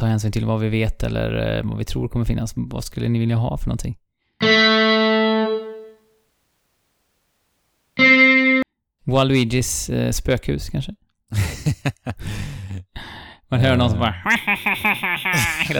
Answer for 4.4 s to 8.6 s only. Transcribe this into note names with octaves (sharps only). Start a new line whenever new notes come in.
A3
C4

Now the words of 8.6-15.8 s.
Waluigis eh, spökhus kanske? Man hör någon som bara hela